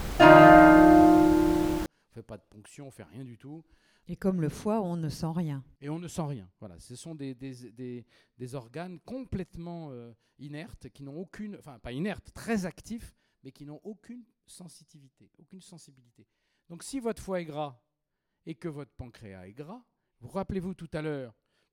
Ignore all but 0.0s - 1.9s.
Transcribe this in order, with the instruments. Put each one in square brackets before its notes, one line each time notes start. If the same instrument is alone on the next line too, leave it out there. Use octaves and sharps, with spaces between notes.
[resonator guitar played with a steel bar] D#3 F3 D4 D#4 F4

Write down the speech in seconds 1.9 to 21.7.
On ne fait pas de ponction, on ne fait rien du tout. Et comme le foie, on ne sent rien. Et on ne sent rien. Voilà, ce sont des, des, organes complètement euh, inertes, qui n'ont aucune, enfin pas inertes, très actifs, mais qui n'ont aucune sensitivité, aucune sensibilité. Donc si votre foie est gras et que votre pancréas est gras, vous rappelez-vous tout à l'heure,